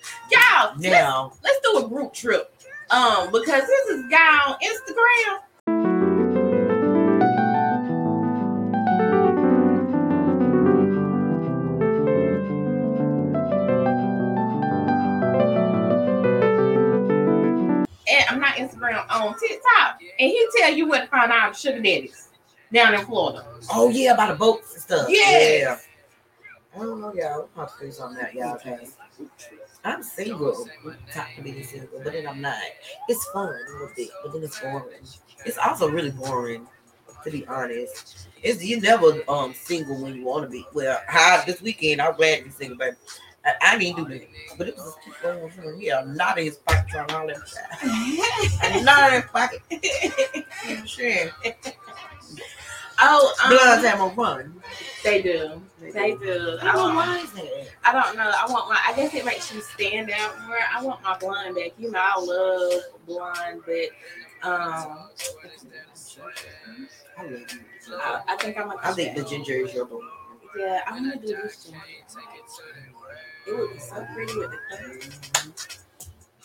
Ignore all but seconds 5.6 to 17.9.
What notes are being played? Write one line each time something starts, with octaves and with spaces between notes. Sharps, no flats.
A3 E4
F#3 F#4
F#2 G4
B3 A4
G3 C5
A2 B4
B3 A4
G3 D4
E4
A2 G4
B2 F#5
A3 G5
A3 A5
B3
E3
A2
B3
G3
A2
A3 G5
F#3 F#5
A4
G2 G4
B3 F#4
D4
F#3 C4
B3
G2
B3 C4
E3 D4
F#2 D4
F#3 C4
D3 B3
F#4
G2 G4
G3
D3
B3
E3
C3
E2
A3 A4
D3
C5
F#2
G3
D3
B3
A3
D3
F#2
B3 E5
G3 D5
B2 C5
B3 G5
G3
B2
A3 A5
D3
G5
G2
B3 G5
G3
B2 E5
C5
A3 D5
F#3 E5
A2 E5
B3 D5
G3 C5
B2 B4
G3 A4
C3 G4
B3 A4
G3 B4
D3 A4
B3 E4
B3 E4
F#3
D4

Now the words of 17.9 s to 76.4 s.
and I'm not Instagram on TikTok, and he tell you where to find out sugar daddies down in Florida. oh yeah, about the boats and stuff. Yes. Yeah. I don't know, y'all. I'm to do something out, y'all. Okay. I'm single. Top to be single, but then I'm not. It's fun a little bit, but then it's boring. It's also really boring, to be honest. It's you never um single when you want to be. Well, how this weekend I'm glad to be single, baby. I, I didn't do that, but it was just going from here. I'm not in his pocket trying all that at me. I'm not in his pocket. Sure. Oh, Blood um, time on run. they do. They do. I don't know Um, is that. I don't know. I want my. I guess it makes you stand out more. I want my blonde back. You know, I love blonde, but um, I love. I, I think I'm. I think the ginger is your boo. Yeah, I'm gonna do this. Ginger. It would be so pretty with the.